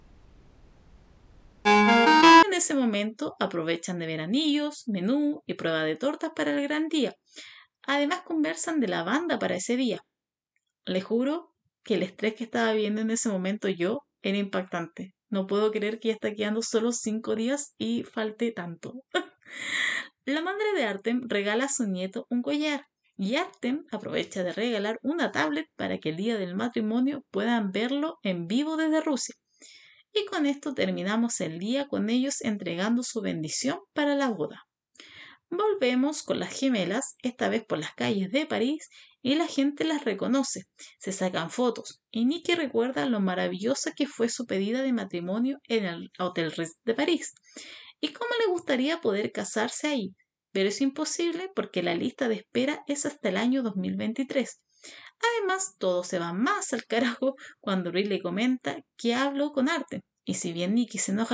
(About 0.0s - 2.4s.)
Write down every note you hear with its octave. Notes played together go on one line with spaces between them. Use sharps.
G#3
A#3
D#4
E4